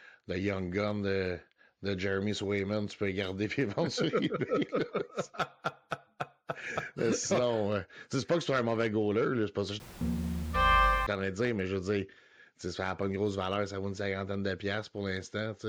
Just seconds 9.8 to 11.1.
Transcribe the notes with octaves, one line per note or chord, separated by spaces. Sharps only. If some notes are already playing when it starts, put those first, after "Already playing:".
D#2 F3 A#3
G1 C5 D5 G5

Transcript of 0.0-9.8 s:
de Young Gun de de Jeremy Swayman, tu peux garder puis vendre sur eBay. mais sinon, euh, c'est pas que c'est un mauvais goaler, c'est pas ça que je